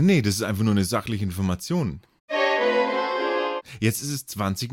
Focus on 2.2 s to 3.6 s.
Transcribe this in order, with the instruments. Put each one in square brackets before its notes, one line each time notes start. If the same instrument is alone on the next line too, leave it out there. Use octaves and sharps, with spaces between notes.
[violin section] D4 G4 C#5 D#5
A3 C4 F4 B4
C#4 F#4 A4 C5
D4 F4 G#4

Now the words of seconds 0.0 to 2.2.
nee, das ist einfach nur eine sachliche Information.